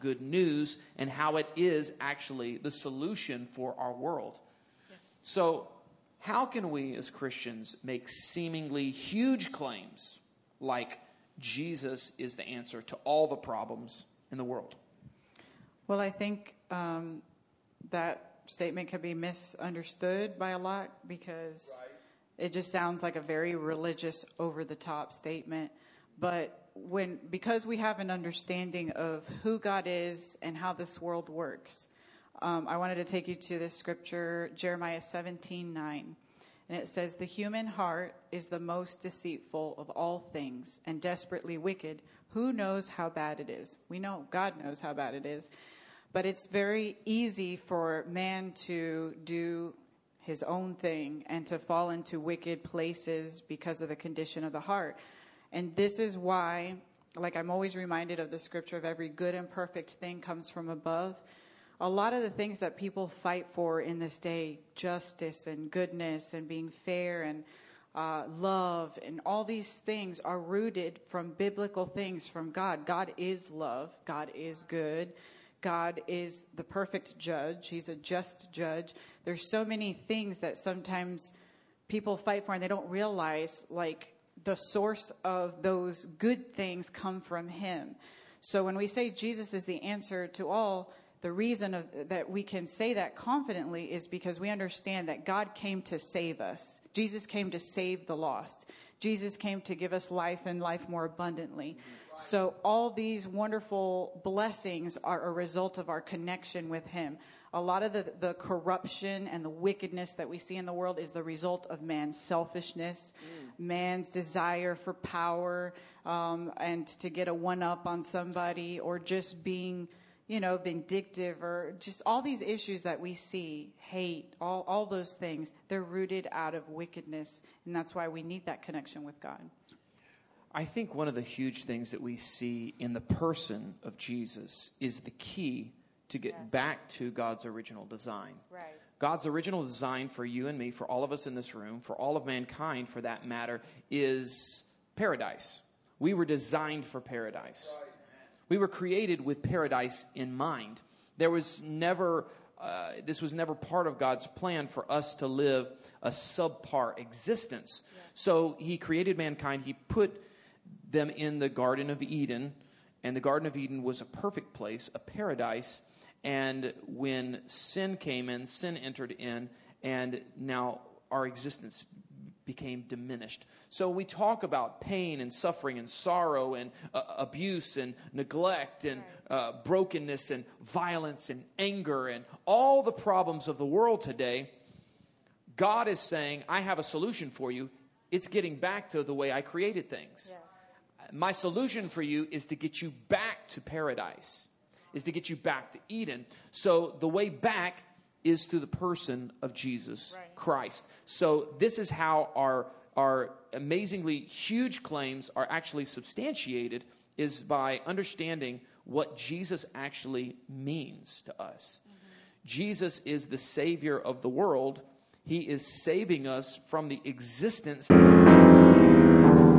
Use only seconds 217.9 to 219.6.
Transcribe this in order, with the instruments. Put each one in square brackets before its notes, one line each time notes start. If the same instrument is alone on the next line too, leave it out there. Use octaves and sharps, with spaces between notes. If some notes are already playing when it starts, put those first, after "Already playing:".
Already playing: [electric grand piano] G#1 G#2 D#3 G#3 C#4 [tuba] F2
[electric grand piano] G2 E3 G3 C4 D#4
[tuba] E2
[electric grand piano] D#2 D3 G3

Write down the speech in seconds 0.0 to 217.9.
good news and how it is actually the solution for our world. Yes. So, how can we as Christians make seemingly huge claims like Jesus is the answer to all the problems in the world? Well, I think um, that statement could be misunderstood by a lot because right. it just sounds like a very religious, over the top statement. But when because we have an understanding of who God is and how this world works, um, I wanted to take you to this scripture, Jeremiah 17 9. And it says, The human heart is the most deceitful of all things and desperately wicked. Who knows how bad it is? We know God knows how bad it is. But it's very easy for man to do his own thing and to fall into wicked places because of the condition of the heart. And this is why, like I'm always reminded of the scripture of every good and perfect thing comes from above. A lot of the things that people fight for in this day, justice and goodness and being fair and uh, love and all these things are rooted from biblical things from God. God is love. God is good. God is the perfect judge. He's a just judge. There's so many things that sometimes people fight for and they don't realize, like the source of those good things come from him. So when we say Jesus is the answer to all, the reason of, that we can say that confidently is because we understand that God came to save us. Jesus came to save the lost. Jesus came to give us life and life more abundantly. So all these wonderful blessings are a result of our connection with him a lot of the, the corruption and the wickedness that we see in the world is the result of man's selfishness, mm. man's desire for power, um, and to get a one up on somebody, or just being, you know, vindictive, or just all these issues that we see, hate, all, all those things, they're rooted out of wickedness. And that's why we need that connection with God. I think one of the huge things that we see in the person of Jesus is the key to get yes. back to God's original design. Right. God's original design for you and me, for all of us in this room, for all of mankind for that matter, is paradise. We were designed for paradise. Right. We were created with paradise in mind. There was never, uh, this was never part of God's plan for us to live a subpar existence. Yeah. So He created mankind, He put them in the Garden of Eden, and the Garden of Eden was a perfect place, a paradise and when sin came in, sin entered in, and now our existence became diminished. So we talk about pain and suffering and sorrow and uh, abuse and neglect and uh, brokenness and violence and anger and all the problems of the world today. God is saying, I have a solution for you. It's getting back to the way I created things. Yes. My solution for you is to get you back to paradise is to get you back to Eden. So the way back is through the person of Jesus right. Christ. So this is how our our amazingly huge claims are actually substantiated is by understanding what Jesus actually means to us. Mm-hmm. Jesus is the savior of the world. He is saving us from the existence